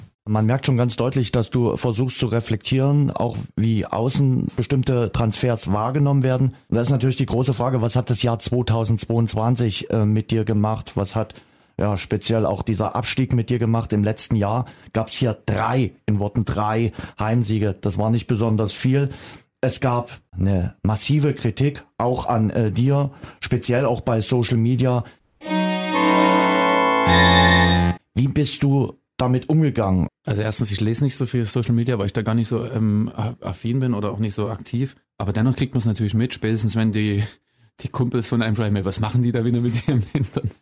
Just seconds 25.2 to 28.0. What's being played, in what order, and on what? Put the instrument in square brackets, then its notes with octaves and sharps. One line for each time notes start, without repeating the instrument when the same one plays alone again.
[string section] F#3 D#4
[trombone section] A2 C#4 B4 [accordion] A5 C6 C#6
[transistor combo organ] F2 [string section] G#5 A6 A#6